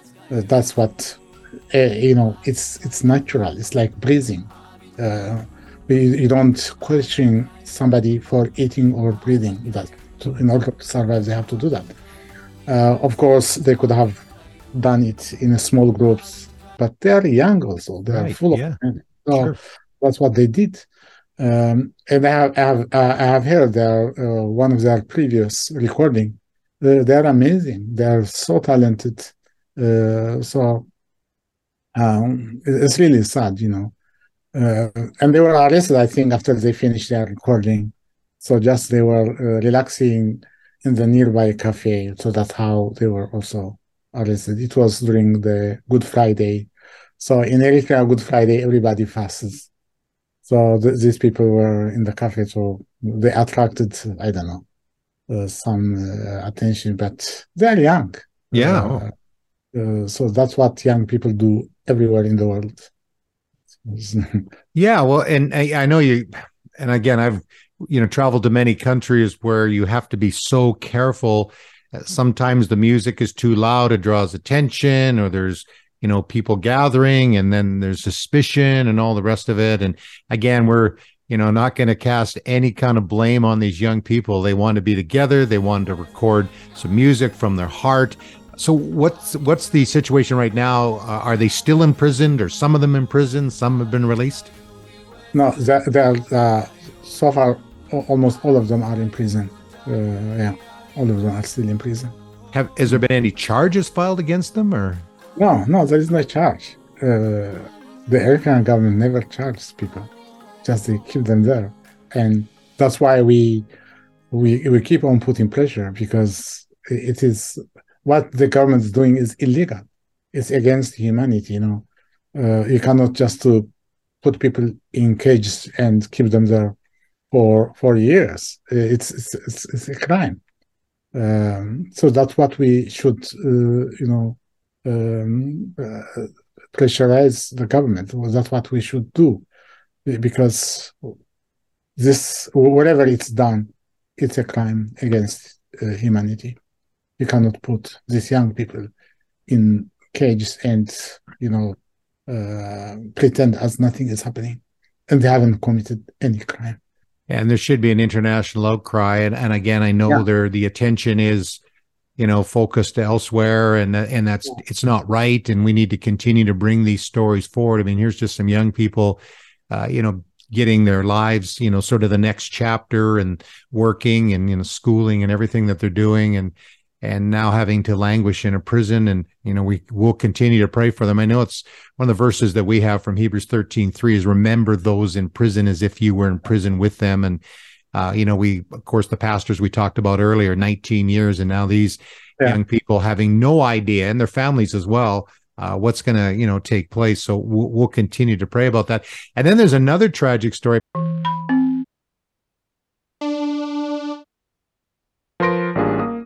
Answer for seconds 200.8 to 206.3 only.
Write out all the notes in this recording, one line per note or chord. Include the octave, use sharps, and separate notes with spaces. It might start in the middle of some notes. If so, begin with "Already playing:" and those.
E3
B5
C4
D4
F3 A#4 B4 C6 A#6 D7
A1 G3 A#3 D4 F4 G#4
A#3 D#6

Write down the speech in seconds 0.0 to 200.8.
Uh, that's what uh, you know it's it's natural it's like breathing uh, you, don't question somebody for eating or breathing that to, in order to survive they have to do that uh, of course they could have done it in small groups but they are young also they right, are full yeah. of energy so sure. that's what they did um, and I have, I have, I have heard their uh, one of their previous recording. Uh, they're amazing. They're so talented. Uh, so um, it's really sad, you know. Uh, and they were arrested, I think, after they finished their recording. So just they were uh, relaxing in the nearby cafe. So that's how they were also arrested. It was during the Good Friday. So in Eritrea, Good Friday, everybody fasts. So th- these people were in the cafe, so they attracted, I don't know, uh, some uh, attention, but they're young. Yeah. Uh, uh, so that's what young people do everywhere in the world. yeah, well, and I, I know you, and again, I've you know traveled to many countries where you have to be so careful. Sometimes the music is too loud; it draws attention, or there's you know people gathering, and then there's suspicion and all the rest of it. And again, we're you know not going to cast any kind of blame on these young people. They want to be together. They want to record some music from their heart. So what's what's the situation right now? Uh, are they still imprisoned, or some of them in prison? Some have been released. No, they're, they're uh, so far almost all of them are in prison. Uh, yeah, all of them are still in prison. Have has there been any charges filed against them, or? No, no, there is no charge. Uh, the Eritrean government never charges people; just they keep them there, and that's why we we we keep on putting pressure because it is what the government is doing is illegal. It's against humanity. You know, uh, you cannot just to put people in cages and keep them there for for years. It's it's it's, it's a crime. Um, so that's what we should, uh, you know, um, uh, pressurize the government. That's what we should do, because this whatever it's done, it's a crime against uh, humanity. You cannot put these young people in cages and you know uh, pretend as nothing is happening. And they haven't committed any crime and there should be an international outcry and, and again i know yeah. there the attention is you know focused elsewhere and and that's yeah. it's not right and we need to continue to bring these stories forward i mean here's just some young people uh, you know getting their lives you know sort of the next chapter and working and you know schooling and everything that they're doing and and now having to languish in a prison. And, you know, we will continue to pray for them. I know it's one of the verses that we have from Hebrews 13, 3 is remember those in prison as if you were in prison with them. And, uh, you know, we, of course, the pastors we talked about earlier, 19 years, and now these yeah. young people having no idea and their families as well uh, what's going to you know take place. So we'll, we'll, continue to pray about that. And then there's another tragic story.